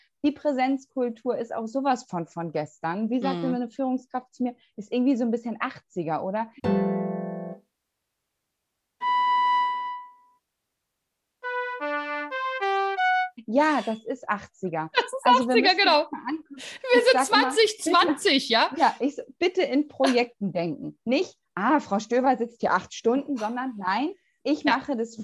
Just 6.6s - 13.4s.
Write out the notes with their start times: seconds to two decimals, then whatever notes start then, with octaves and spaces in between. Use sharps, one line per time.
6.64 F3 G3 A3 B4 A5
9.02 B5
11.44 B4
11.81 D4
12.32 C5
12.61 G4
12.97 F#5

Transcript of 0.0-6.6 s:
Die Präsenzkultur ist auch sowas von von gestern. Wie sagte mm. eine Führungskraft zu mir, ist irgendwie so ein bisschen 80er, oder?